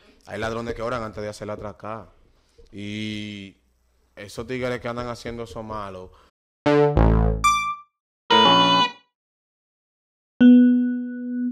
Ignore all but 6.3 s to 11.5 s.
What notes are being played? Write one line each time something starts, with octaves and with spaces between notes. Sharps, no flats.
D3
A1
D6
A2 A#4 B4
A#1 C#4
B3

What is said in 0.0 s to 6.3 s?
Hay ladrones que oran antes de hacer la atracar. Y esos tigres que andan haciendo eso malo,